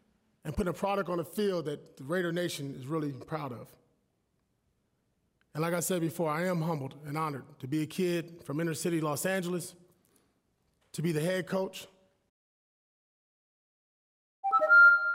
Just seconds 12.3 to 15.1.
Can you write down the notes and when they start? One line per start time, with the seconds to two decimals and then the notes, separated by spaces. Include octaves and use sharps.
14.44 G5
14.52 E6
14.61 D#5
14.69 F6